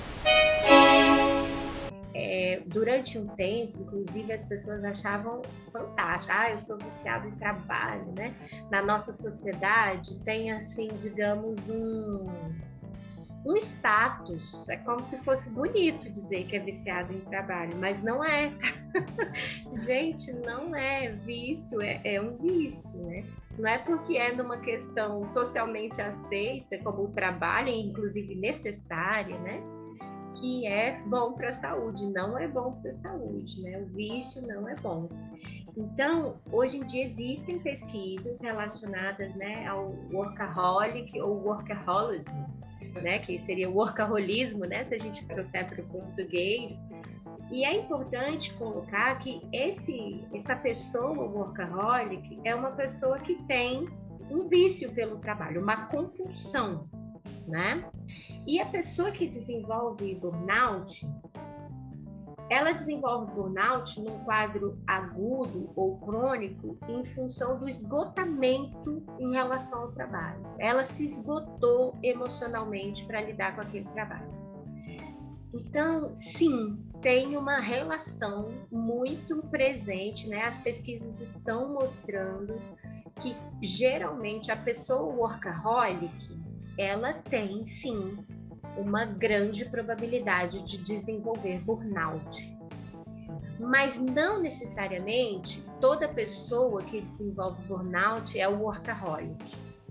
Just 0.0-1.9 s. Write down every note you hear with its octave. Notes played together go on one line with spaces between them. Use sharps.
D#5 F#5
C#4 E4 G#4 C#5 E5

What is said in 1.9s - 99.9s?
é, durante um tempo, inclusive as pessoas achavam fantástico, ah, eu sou viciado em trabalho, né? Na nossa sociedade tem assim, digamos, um um status. É como se fosse bonito dizer que é viciado em trabalho, mas não é. Gente, não é vício, é, é, um vício, né? Não é porque é numa questão socialmente aceita como o trabalho, inclusive necessária, né? Que é bom para a saúde, não é bom para a saúde, né? O vício não é bom. Então, hoje em dia existem pesquisas relacionadas né, ao workaholic ou workaholism, né, que seria o workaholismo, né, se a gente trouxer para o português. E é importante colocar que esse, essa pessoa workaholic é uma pessoa que tem um vício pelo trabalho, uma compulsão, né? E a pessoa que desenvolve burnout, ela desenvolve burnout num quadro agudo ou crônico em função do esgotamento em relação ao trabalho. Ela se esgotou emocionalmente para lidar com aquele trabalho. Então, sim, tem uma relação muito presente, né? As pesquisas estão mostrando que geralmente a pessoa workaholic, ela tem sim uma grande probabilidade de desenvolver burnout. Mas não necessariamente toda pessoa que desenvolve burnout é o workaholic,